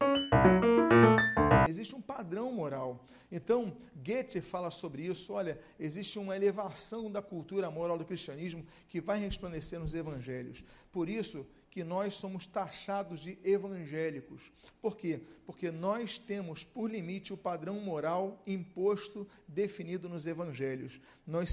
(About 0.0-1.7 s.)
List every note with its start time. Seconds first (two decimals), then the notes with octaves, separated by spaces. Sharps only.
0.01 C#4
0.15 F#7
0.32 C2
0.45 F#3
0.62 A#3
0.77 E4
0.90 A#2
1.03 A3
1.18 A6
1.37 D2
1.51 C2